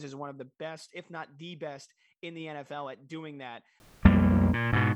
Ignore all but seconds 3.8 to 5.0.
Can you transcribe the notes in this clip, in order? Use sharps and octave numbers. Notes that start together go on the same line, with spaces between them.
B1 F2 G3 A#3
A#2
G#2 B2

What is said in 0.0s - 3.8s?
is one of the best, if not the best, in the NFL at doing that